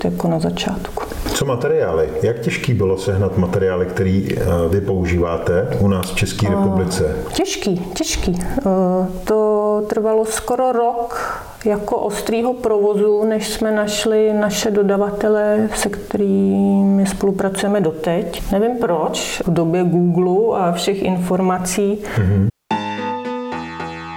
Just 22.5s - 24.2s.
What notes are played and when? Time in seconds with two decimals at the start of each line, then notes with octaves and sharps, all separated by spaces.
22.71 G#2 A5
22.98 B3
23.25 B3
23.52 E2
23.80 E2